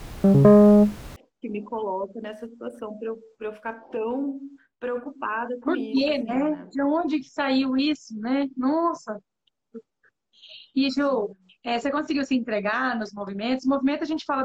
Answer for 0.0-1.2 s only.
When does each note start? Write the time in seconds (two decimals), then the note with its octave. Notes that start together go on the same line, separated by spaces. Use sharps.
0.24 G3
0.34 C#3
0.45 G#3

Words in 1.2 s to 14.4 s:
que me coloca nessa situação para eu, eu ficar tão preocupada com Por quê, isso. Assim, né? De onde que saiu isso, né? Nossa! E, Ju, é, você conseguiu se entregar nos movimentos? O movimento a gente fala